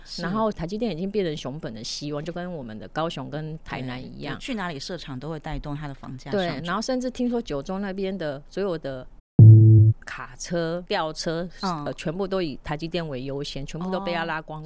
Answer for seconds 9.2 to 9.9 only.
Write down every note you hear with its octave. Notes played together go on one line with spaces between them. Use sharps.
A2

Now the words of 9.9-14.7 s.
卡车、吊车，呃，全部都以台积电为优先，全部都被他拉光光。